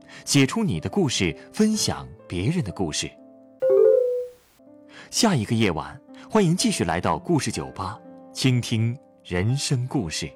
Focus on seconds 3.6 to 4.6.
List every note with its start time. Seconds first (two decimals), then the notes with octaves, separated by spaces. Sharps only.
3.62 C5
3.70 G4
3.77 A4
3.85 C5
3.92 B4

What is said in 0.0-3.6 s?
写出你的故事，分享别人的故事。